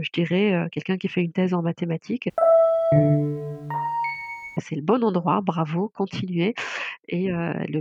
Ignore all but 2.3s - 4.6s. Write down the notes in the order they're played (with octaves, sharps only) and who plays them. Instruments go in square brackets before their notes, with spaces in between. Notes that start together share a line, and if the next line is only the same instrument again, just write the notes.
[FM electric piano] E5
D3
A#5
C#7